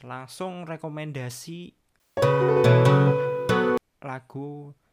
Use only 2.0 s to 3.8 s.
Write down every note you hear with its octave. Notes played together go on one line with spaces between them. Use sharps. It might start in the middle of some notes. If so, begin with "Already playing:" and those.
C#5
C#3 B4
F#4
A4
B4
B2 E3 C#5
C#3 F#3
B4
F#3 B3 A4